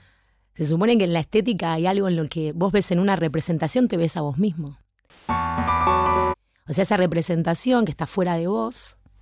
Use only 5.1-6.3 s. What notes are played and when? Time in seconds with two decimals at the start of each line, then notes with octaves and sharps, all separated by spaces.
5.29 E2 A5 C#6
5.58 E2
5.68 B5 D6
5.81 D6
5.87 F#3 A5 C#6
6.06 B5 D6
6.16 F#3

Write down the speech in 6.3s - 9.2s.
O sea, esa representación que está fuera de vos,